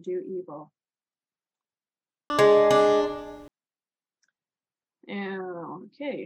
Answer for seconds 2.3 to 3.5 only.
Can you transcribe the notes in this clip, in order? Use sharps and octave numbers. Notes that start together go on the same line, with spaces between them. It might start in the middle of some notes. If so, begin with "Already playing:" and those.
Already playing: D4
G#3
D4